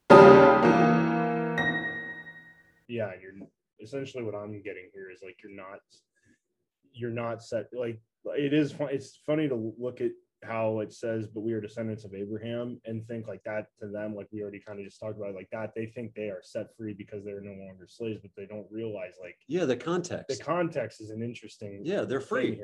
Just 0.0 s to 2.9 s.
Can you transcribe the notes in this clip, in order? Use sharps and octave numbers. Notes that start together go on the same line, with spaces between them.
D#2 C#3 G3 C#4 A5 D#6
E3 A#3
A#6